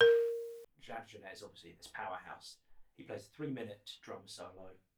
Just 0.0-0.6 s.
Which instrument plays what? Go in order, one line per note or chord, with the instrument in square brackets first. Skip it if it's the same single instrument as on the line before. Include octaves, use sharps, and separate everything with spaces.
[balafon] A#4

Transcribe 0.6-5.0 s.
Jack DeJohnette is obviously this powerhouse. He plays a three-minute drum solo